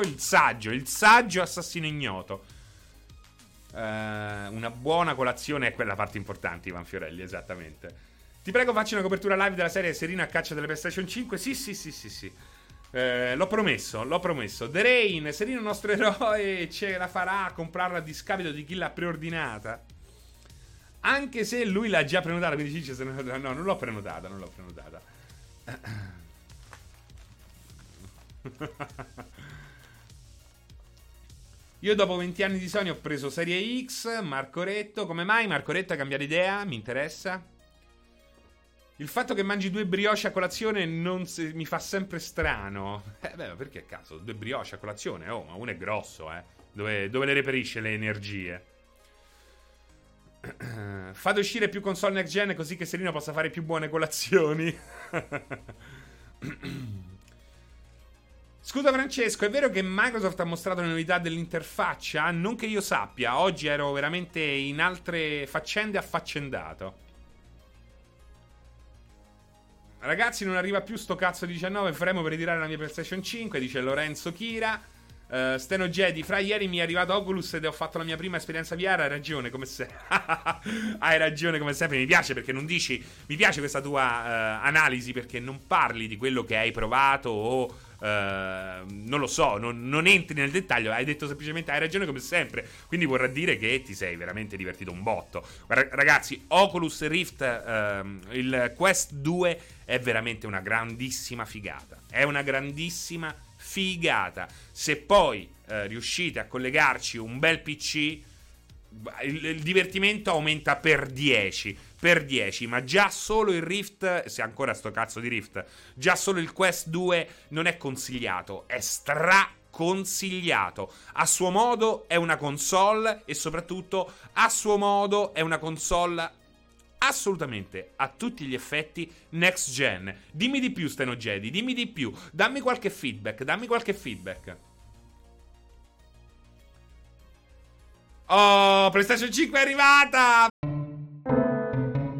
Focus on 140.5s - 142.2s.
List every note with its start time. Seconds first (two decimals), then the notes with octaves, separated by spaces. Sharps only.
140.63 D3
141.26 C4
141.29 C#3 A3 B3
141.73 C3
141.95 C#3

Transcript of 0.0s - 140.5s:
Il saggio, il saggio assassino ignoto. Uh, una buona colazione è quella parte importante, Ivan Fiorelli, esattamente. Ti prego, facci una copertura live della serie Serina a caccia delle PlayStation 5. Sì, sì, sì, sì, sì. Eh, l'ho promesso, l'ho promesso. The Rain, Serino nostro eroe, ce la farà a comprarla a discapito di chi l'ha preordinata. Anche se lui l'ha già prenotata, quindi dice se no, no, non l'ho prenotata, non l'ho prenotata. Io dopo 20 anni di Sony ho preso Serie X, Marco Retto. Come mai Marco Retto ha cambiato idea? Mi interessa. Il fatto che mangi due brioche a colazione se, mi fa sempre strano. Eh, beh, perché cazzo? Due brioche a colazione? Oh, ma uno è grosso, eh. Dove, dove le reperisce le energie? Fate uscire più console next gen così che Serino possa fare più buone colazioni. Scusa Francesco, è vero che Microsoft ha mostrato le novità dell'interfaccia? Non che io sappia, oggi ero veramente in altre faccende affaccendato. Ragazzi, non arriva più sto cazzo 19. Faremo per ritirare la mia PlayStation 5. Dice Lorenzo Kira. Uh, Steno Jedi, fra ieri mi è arrivato Oculus ed ho fatto la mia prima esperienza VR. Hai ragione, come sempre. Hai ragione, come sempre. Mi piace perché non dici. Mi piace questa tua uh, analisi perché non parli di quello che hai provato o Uh, non lo so, non, non, entri nel dettaglio, hai detto semplicemente hai ragione come sempre, quindi vorrà dire che ti sei veramente divertito un botto. Ragazzi, Oculus Rift, uh, il Quest 2 è veramente una grandissima figata, è una grandissima figata. Se poi uh, riuscite a collegarci un bel PC il, il, divertimento aumenta per 10. Per 10, ma già solo il Rift, se ancora sto cazzo di Rift, già solo il Quest 2 non è consigliato, è stra consigliato. A suo modo è una console e soprattutto a suo modo è una console assolutamente a tutti gli effetti next gen. Dimmi di più Steno Jedi, dimmi di più, dammi qualche feedback, dammi qualche feedback. Oh, PlayStation 5 è arrivata!